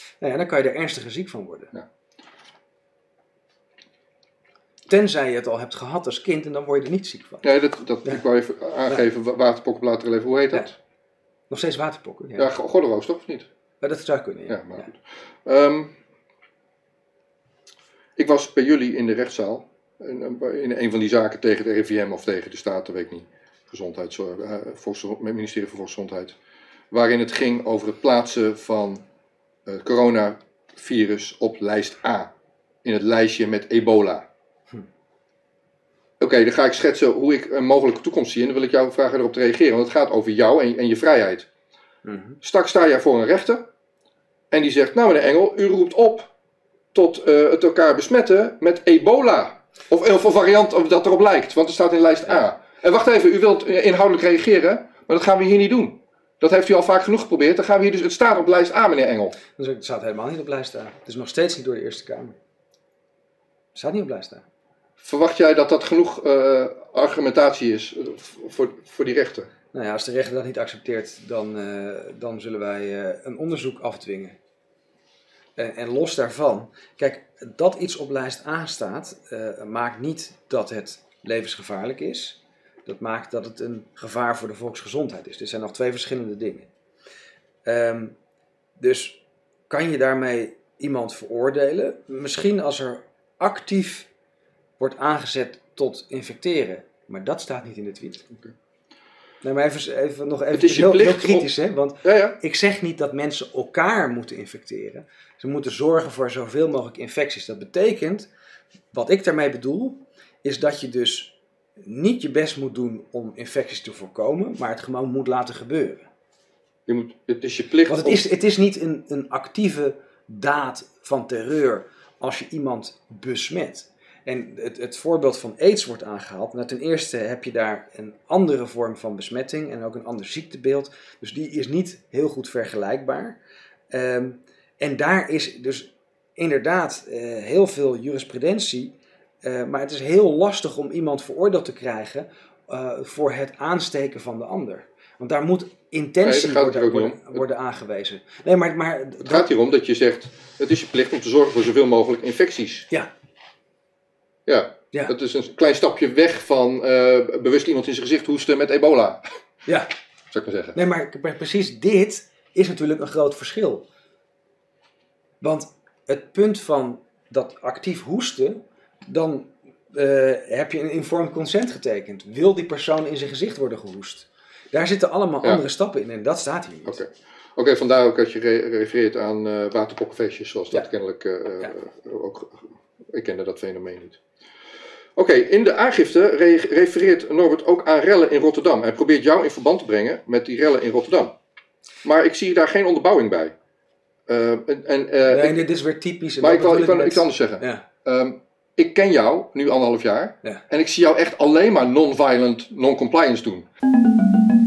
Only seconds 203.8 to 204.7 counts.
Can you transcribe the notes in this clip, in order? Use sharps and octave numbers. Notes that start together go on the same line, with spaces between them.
C4
A#3
A3
G3
A3
A#3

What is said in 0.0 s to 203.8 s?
Nou ja, dan kan je er ernstig ziek van worden. Ja. Tenzij je het al hebt gehad als kind en dan word je er niet ziek van. Nee, dat, dat, Ja. ik wou even aangeven, wa- waterpokken op latere leeftijd. Hoe heet dat? Nog steeds waterpokken. Ja. Ja, Go- Gorderoos toch, of niet? Maar dat zou kunnen, ja. Ja, maar goed. Ehm, ik was bij jullie in de rechtszaal. In, in een van die zaken tegen de RIVM of tegen de staat, dat weet ik niet. Gezondheidszorg, eh, ministerie van Volksgezondheid. Waarin het ging over het plaatsen van het coronavirus op lijst A. In het lijstje met ebola. Hm. Oké, dan ga ik schetsen hoe ik een mogelijke toekomst zie. En dan wil ik jou vragen erop te reageren. Want het gaat over jou en, en je vrijheid. Mhm. Straks sta je voor een rechter en die zegt, nou meneer Engel, u roept op tot eh, het elkaar besmetten met ebola. Of, of een variant of dat erop lijkt, want het staat in lijst A. En wacht even, u wilt eh, inhoudelijk reageren, maar dat gaan we hier niet doen. Dat heeft u al vaak genoeg geprobeerd. Dan gaan we hier dus, het staat op lijst A meneer Engel. Het staat helemaal niet op lijst staan. Het is nog steeds niet door de Eerste Kamer. Het staat niet op lijst staan. Verwacht jij dat dat genoeg eh, argumentatie is eh, voor, voor die rechter? Nou ja, als de rechter dat niet accepteert, dan, dan zullen wij een onderzoek afdwingen. En, en los daarvan, kijk, dat iets op lijst A staat, maakt niet dat het levensgevaarlijk is. Dat maakt dat het een gevaar voor de volksgezondheid is. Dit zijn nog twee verschillende dingen. Ehm, dus kan je daarmee iemand veroordelen? Misschien als er actief wordt aangezet tot infecteren. Maar dat staat niet in de tweet. Nee, maar even, even nog even Het is je heel, heel kritisch, hè? Want Ja, ja. ik zeg niet dat mensen elkaar moeten infecteren. Ze moeten zorgen voor zoveel mogelijk infecties. Dat betekent, wat ik daarmee bedoel, is dat je dus niet je best moet doen om infecties te voorkomen, maar het gewoon moet laten gebeuren. Je moet, het is je plicht Want het om- is, het is niet een, een actieve daad van terreur als je iemand besmet. En het, het voorbeeld van aids wordt aangehaald. Nou, ten eerste heb je daar een andere vorm van besmetting en ook een ander ziektebeeld. Dus die is niet heel goed vergelijkbaar. Ehm, en daar is dus inderdaad eh, heel veel jurisprudentie. Eh, maar het is heel lastig om iemand veroordeeld te krijgen eh, voor het aansteken van de ander. Want daar moet intentie Nee, worden, aangewezen. Nee, maar, maar Het gaat hier om dat je zegt, het is je plicht om te zorgen voor zoveel mogelijk infecties. Ja. Ja, Ja. dat is een klein stapje weg van eh, bewust iemand in zijn gezicht hoesten met ebola, Ja, zou ik maar zeggen. nee, maar precies dit is natuurlijk een groot verschil. Want het punt van dat actief hoesten, dan eh, heb je een informed consent getekend. Wil die persoon in zijn gezicht worden gehoest? Daar zitten allemaal Ja. andere stappen in en dat staat hier niet. Oké. Vandaar ook dat je re- refereert aan eh waterpokkenfeestjes, zoals dat kennelijk eh, Ja. ook. Ik kende dat fenomeen niet. Oké, in de aangifte re- refereert Norbert ook aan rellen in Rotterdam. Hij probeert jou in verband te brengen met die rellen in Rotterdam. Maar ik zie daar geen onderbouwing bij. En, en, Nee, ik- dit is weer typisch. maar ik wil, ik anders zeggen. Ja, Ehm, ik ken jou nu anderhalf jaar. Ja. En ik zie jou echt alleen maar non-violent, non-compliance doen.